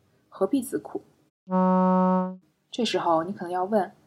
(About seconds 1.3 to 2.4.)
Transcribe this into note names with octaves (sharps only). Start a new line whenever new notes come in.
F#3